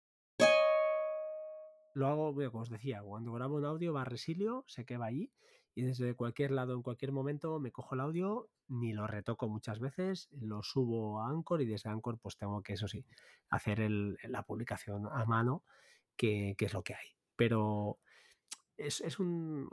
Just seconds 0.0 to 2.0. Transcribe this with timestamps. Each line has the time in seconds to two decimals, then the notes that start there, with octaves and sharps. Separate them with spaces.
0.40 C#5 D#5 G#5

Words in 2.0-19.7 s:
Lo hago, como os decía, cuando grabo un audio va a Resilio, sé que va allí. Y desde cualquier lado, en cualquier momento, me cojo el audio, ni lo retoco muchas veces, lo subo a Anchor y desde Anchor pues tengo que, eso sí, hacer el- la publicación a mano, que, que es lo que hay. Pero es, es un-